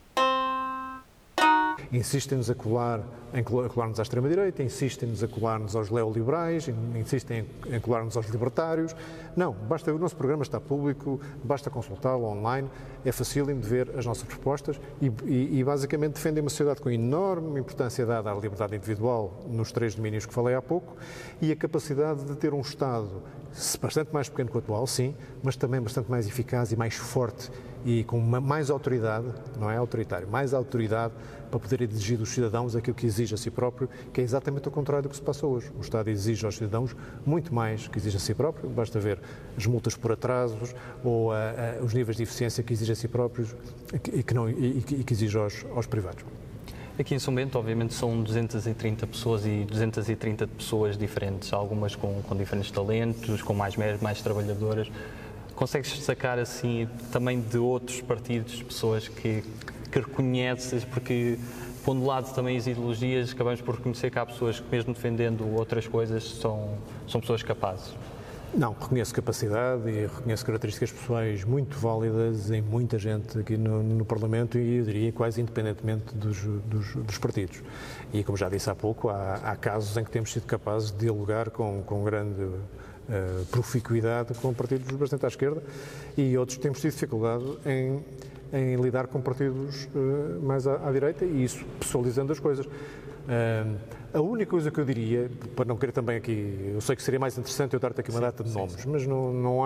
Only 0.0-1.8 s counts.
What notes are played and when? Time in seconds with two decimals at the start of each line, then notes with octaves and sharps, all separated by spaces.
0.17 C4
1.38 D#4 F#4